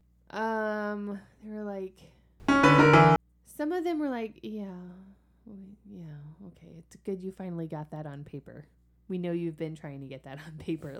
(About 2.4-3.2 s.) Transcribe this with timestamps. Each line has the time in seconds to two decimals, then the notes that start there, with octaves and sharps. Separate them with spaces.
2.48 C#4
2.63 D3 B4
2.78 D3 A#4
2.93 E3